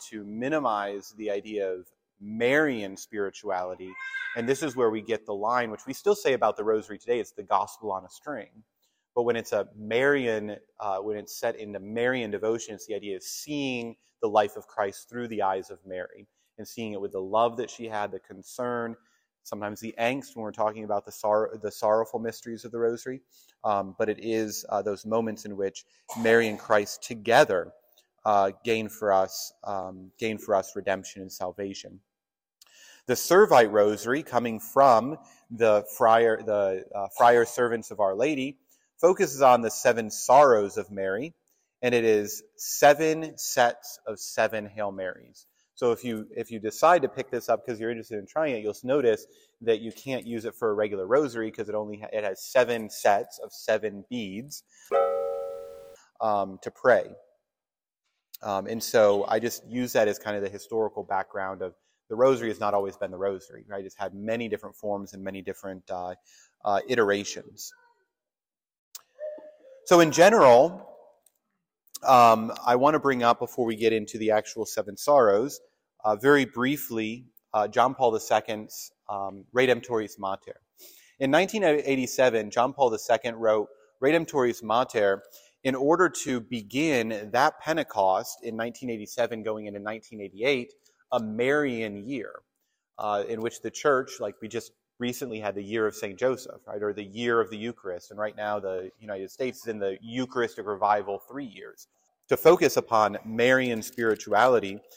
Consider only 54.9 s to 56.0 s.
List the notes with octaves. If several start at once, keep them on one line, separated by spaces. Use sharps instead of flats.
G#4 A#4 C#5 F5 G5 E6